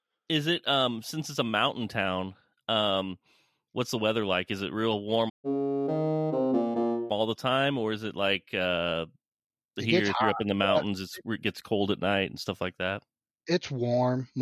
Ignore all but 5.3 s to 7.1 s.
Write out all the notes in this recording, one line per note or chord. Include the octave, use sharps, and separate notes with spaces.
C#3
D#3
C3
A#2
A#2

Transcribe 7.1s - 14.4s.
all the time or is it like uh here if you're up in the mountains it's, it gets cold at night and stuff like that? It's warm